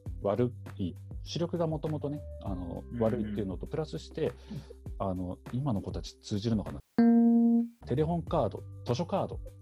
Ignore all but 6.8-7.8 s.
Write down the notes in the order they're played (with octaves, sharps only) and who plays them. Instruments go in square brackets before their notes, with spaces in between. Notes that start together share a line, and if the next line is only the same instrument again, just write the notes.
[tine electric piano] A#3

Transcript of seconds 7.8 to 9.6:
テレホンカード図書カード。